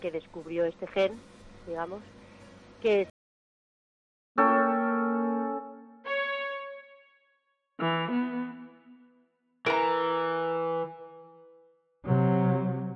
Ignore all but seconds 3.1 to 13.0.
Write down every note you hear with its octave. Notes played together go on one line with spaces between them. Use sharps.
A#3 C#4 A4 G5
C#5
E3
B3
E3 A#4 A#5
C3 F#3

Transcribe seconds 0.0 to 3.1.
que descubrió este gen, digamos, que